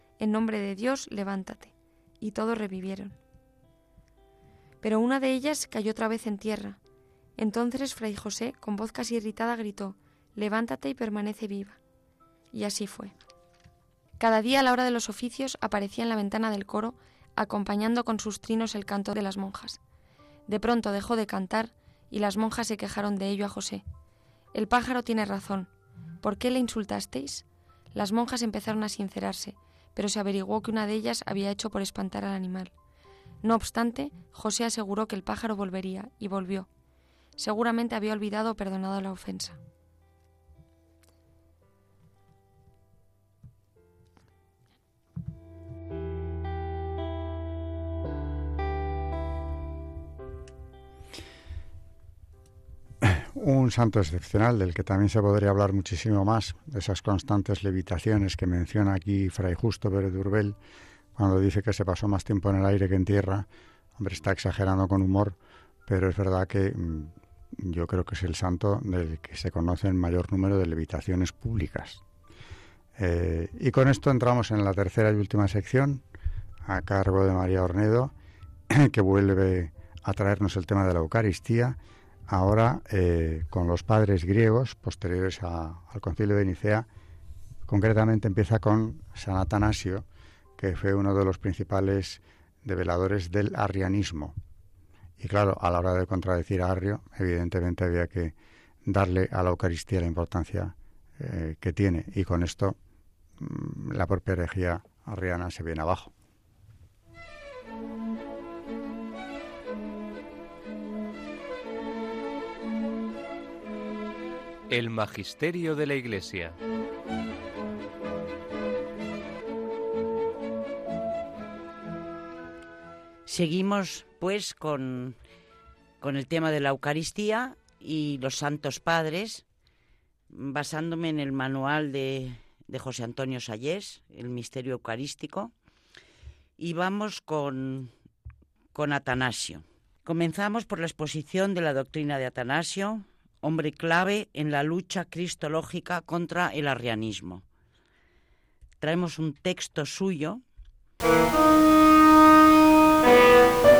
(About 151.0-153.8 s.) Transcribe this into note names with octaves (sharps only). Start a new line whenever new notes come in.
E3 A#3
D#4
A2 G3 B3
B2 D5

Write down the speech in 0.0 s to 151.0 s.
En nombre de Dios, levántate. Y todos revivieron. Pero una de ellas cayó otra vez en tierra. Entonces Fray José, con voz casi irritada, gritó, Levántate y permanece viva. Y así fue. Cada día a la hora de los oficios aparecía en la ventana del coro, acompañando con sus trinos el canto de las monjas. De pronto dejó de cantar y las monjas se quejaron de ello a José. El pájaro tiene razón. ¿Por qué le insultasteis? Las monjas empezaron a sincerarse, pero se averiguó que una de ellas había hecho por espantar al animal. No obstante, José aseguró que el pájaro volvería, y volvió. Seguramente había olvidado o perdonado la ofensa. Un santo excepcional del que también se podría hablar muchísimo más, de esas constantes levitaciones que menciona aquí Fray Justo Pérez Urbel, cuando dice que se pasó más tiempo en el aire que en tierra. Hombre, está exagerando con humor, pero es verdad que mm, yo creo que es el santo del que se conoce el mayor número de levitaciones públicas. Eh, y con esto entramos en la tercera y última sección, a cargo de María Ornedo, que vuelve a traernos el tema de la Eucaristía ahora eh, con los padres griegos posteriores al concilio de Nicea, concretamente empieza con San Atanasio, que fue uno de los principales develadores del arrianismo. Y claro, a la hora de contradecir a Arrio, evidentemente había que darle a la Eucaristía la importancia eh, que tiene. Y con esto mm, la propia herejía arriana se viene abajo. El Magisterio de la Iglesia. Seguimos pues con, con el tema de la Eucaristía y los Santos Padres, basándome en el manual de, de José Antonio Sayés, el Misterio Eucarístico, y vamos con, con Atanasio. Comenzamos por la exposición de la doctrina de Atanasio, hombre clave en la lucha cristológica contra el arrianismo. Traemos un texto suyo,